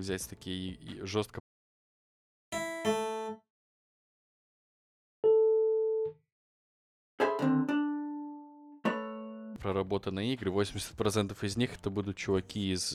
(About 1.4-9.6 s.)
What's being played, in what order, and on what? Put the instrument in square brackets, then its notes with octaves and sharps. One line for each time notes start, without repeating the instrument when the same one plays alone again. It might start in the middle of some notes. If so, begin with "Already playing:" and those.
[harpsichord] E4
A3
[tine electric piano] A4
[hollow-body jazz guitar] G#4 A4 C5 E5 G#5 B5
D3 D#3 C4
D4
A3 B4 C#5